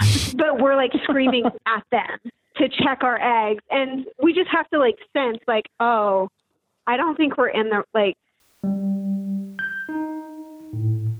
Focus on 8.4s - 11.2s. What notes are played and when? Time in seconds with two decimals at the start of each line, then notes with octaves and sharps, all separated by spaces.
8.64 G3
9.59 G6
9.89 D#4
10.73 A2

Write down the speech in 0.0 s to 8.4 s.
but we're like screaming at them to check our eggs, and we just have to like sense, like, "Oh, I don't think we're in the like.